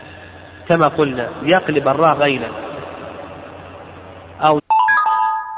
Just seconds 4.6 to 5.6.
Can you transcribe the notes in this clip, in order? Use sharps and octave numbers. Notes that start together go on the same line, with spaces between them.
A5
B5
G#6
D#6
A5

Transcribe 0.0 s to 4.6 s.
كما قلنا يقلب الراء غينا أو